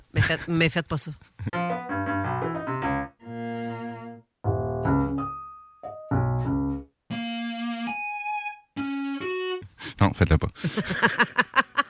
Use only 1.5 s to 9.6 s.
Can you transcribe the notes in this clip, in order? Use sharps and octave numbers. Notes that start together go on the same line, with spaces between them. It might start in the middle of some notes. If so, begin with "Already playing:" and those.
F3
B3
G2
G2
B1
E3
D#4
C3
C#2
A#2 A#3
D#1
C#2
C#3
D#6
D#5
B1
C#2
A#3
G#5
C#4
F#4